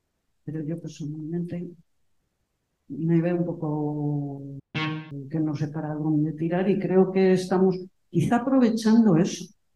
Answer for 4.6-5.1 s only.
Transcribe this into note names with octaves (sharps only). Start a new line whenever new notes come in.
D#3